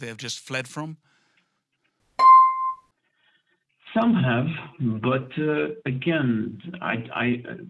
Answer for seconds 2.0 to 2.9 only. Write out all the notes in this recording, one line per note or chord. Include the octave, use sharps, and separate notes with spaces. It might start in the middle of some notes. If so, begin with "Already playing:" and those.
C6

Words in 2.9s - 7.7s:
Some have, but uh, again, I, I